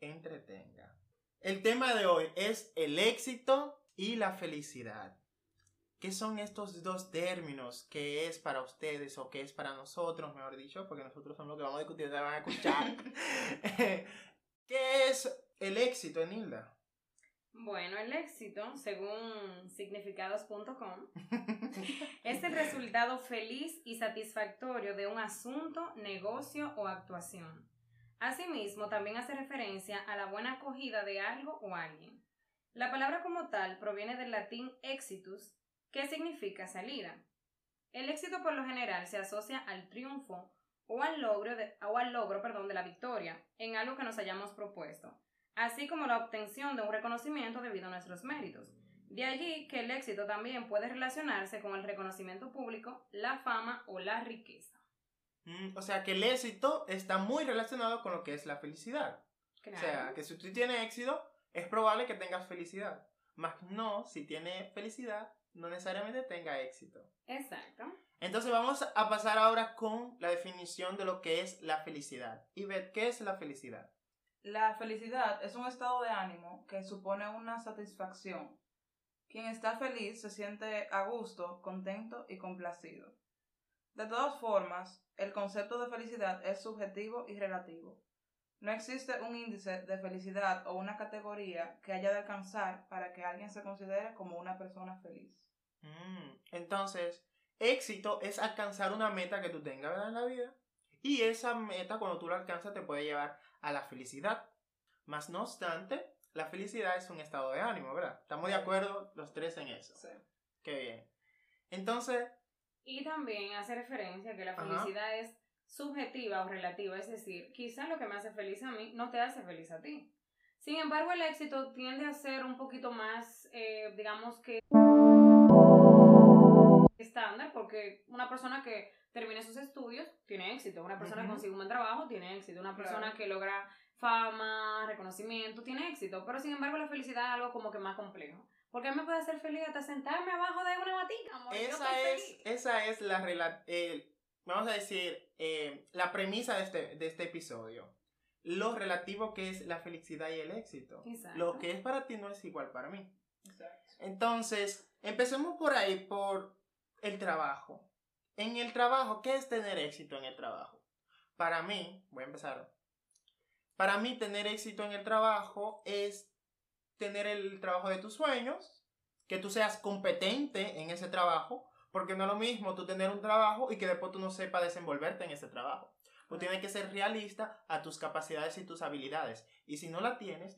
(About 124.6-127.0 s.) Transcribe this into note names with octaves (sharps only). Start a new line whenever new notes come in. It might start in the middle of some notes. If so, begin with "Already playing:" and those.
A3 D4
E3 G3 B3 C#5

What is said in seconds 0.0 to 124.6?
entretengan. El tema de hoy es el éxito y la felicidad. ¿Qué son estos dos términos? ¿Qué es para ustedes o qué es para nosotros, mejor dicho? Porque nosotros somos los que vamos a discutir, ustedes van a escuchar. ¿Qué es el éxito, Enilda? Bueno, el éxito, según significados.com, es el resultado feliz y satisfactorio de un asunto, negocio o actuación. Asimismo, también hace referencia a la buena acogida de algo o alguien. La palabra como tal proviene del latín exitus, que significa salida. El éxito por lo general se asocia al triunfo o al logro, de, o al logro perdón, de la victoria en algo que nos hayamos propuesto, así como la obtención de un reconocimiento debido a nuestros méritos. De allí que el éxito también puede relacionarse con el reconocimiento público, la fama o la riqueza. Mm, o sea que el éxito está muy relacionado con lo que es la felicidad. Claro. O sea, que si tú tienes éxito, es probable que tengas felicidad. Más no, si tiene felicidad, no necesariamente tenga éxito. Exacto. Entonces vamos a pasar ahora con la definición de lo que es la felicidad. Y ver, ¿qué es la felicidad? La felicidad es un estado de ánimo que supone una satisfacción. Quien está feliz se siente a gusto, contento y complacido. De todas formas, el concepto de felicidad es subjetivo y relativo. No existe un índice de felicidad o una categoría que haya de alcanzar para que alguien se considere como una persona feliz. Mm, Entonces, éxito es alcanzar una meta que tú tengas ¿verdad? en la vida. Y esa meta, cuando tú la alcanzas, te puede llevar a la felicidad. Más no obstante, la felicidad es un estado de ánimo, ¿verdad? Estamos de acuerdo los tres en eso. Qué bien. Entonces, Y también hace referencia a que la Ajá. felicidad es subjetiva o relativa, es decir, quizás lo que me hace feliz a mí no te hace feliz a ti. Sin embargo, el éxito tiende a ser un poquito más, eh, digamos que